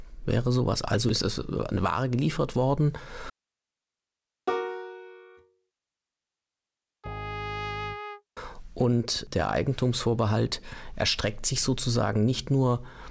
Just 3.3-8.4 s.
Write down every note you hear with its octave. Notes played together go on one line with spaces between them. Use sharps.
F#4 A#4 D6
G#1 G#4